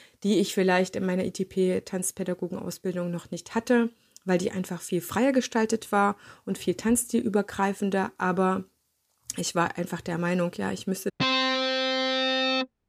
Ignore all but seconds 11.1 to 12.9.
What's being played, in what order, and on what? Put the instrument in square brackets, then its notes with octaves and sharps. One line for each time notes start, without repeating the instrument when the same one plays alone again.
[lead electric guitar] C4 C5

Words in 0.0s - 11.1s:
die ich vielleicht in meiner ITP-Tanzpädagogenausbildung noch nicht hatte, weil die einfach viel freier gestaltet war und viel tanzstilübergreifender, aber ich war einfach der Meinung, ja, ich müsste